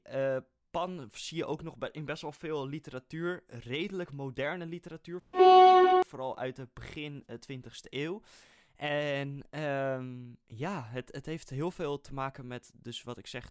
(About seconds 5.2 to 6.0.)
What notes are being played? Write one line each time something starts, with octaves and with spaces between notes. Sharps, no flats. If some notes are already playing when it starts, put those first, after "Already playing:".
F#4